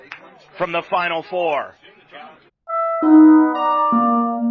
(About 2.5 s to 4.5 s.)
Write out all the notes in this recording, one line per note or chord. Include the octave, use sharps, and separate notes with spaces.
E5
B3 D#4
D5 A#5
A#3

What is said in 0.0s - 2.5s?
from the final four.